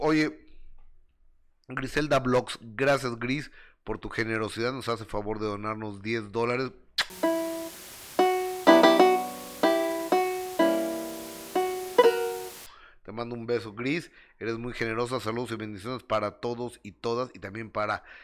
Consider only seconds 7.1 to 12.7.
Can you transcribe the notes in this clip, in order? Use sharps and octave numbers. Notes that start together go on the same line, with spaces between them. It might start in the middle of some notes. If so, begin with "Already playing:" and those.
Already playing: F#3
E4
F#4
F#3 B3 D4 E4 G4
E4 G4
F#4
E4 G4
F#4
E3 G3 A#3 C#4 E4
F#4
B4
F#4 A#4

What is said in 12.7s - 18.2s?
Te mando un beso, Gris. Eres muy generosa. Saludos y bendiciones para todos y todas. Y también para